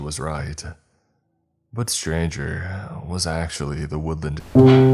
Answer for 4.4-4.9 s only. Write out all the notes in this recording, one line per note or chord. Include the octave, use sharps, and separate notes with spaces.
C3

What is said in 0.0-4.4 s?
was right. But stranger was actually the woodland